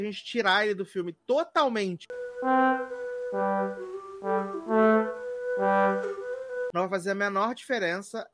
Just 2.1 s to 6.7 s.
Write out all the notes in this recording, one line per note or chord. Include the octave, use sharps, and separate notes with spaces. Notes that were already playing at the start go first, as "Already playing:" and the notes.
Already playing: B4
C4
B4
G3
F#4
G4
G3 A4
G4
E4
A3 F#4
A4
C5
B4
B4
G3
G4
B4
C5
B4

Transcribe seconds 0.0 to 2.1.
gente tirar ele do filme totalmente,